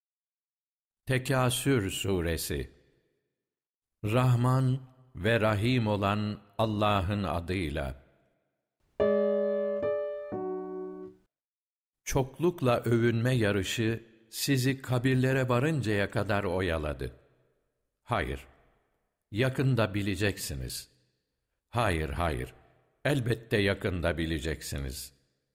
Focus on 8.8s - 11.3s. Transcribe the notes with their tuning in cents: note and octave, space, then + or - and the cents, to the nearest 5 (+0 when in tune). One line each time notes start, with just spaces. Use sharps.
G#3 +0 D5 -30
G#4 +20 D5 +0
F#3 +0 D#4 -45 F#4 +15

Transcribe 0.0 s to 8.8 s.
Tekasür Suresi Rahman ve Rahim olan Allah'ın adıyla.